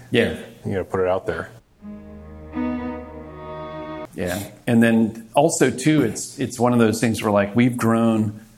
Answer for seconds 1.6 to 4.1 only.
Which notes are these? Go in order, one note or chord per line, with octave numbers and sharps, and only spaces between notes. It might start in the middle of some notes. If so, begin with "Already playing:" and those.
D#2 D#3 G#3
B3 D#4
D#4 F#4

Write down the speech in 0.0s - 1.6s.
Yeah. You know, put it out there.